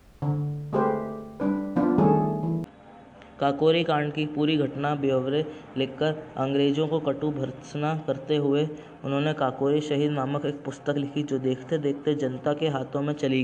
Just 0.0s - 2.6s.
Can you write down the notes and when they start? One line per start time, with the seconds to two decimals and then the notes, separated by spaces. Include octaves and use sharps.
0.22 D3
0.73 G#3 A3 G4 B4 C5
1.40 G3 D4 B4
1.76 F3 B3 D4 F4
1.98 D#3 G3 A3 C#4 G#4 A4
2.43 E3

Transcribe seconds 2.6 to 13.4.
काकोरी कांड की पूरी घटना ब्यौरे लिखकर अंग्रेज़ों को कटु भर्त्सना करते हुए उन्होंने काकोरी शहीद नामक एक पुस्तक लिखी, जो देखते देखते जनता के हाथों में चली